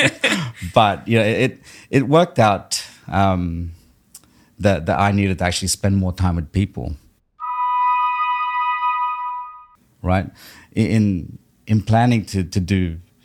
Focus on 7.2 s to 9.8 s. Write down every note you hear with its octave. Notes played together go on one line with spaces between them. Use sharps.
B5 D#6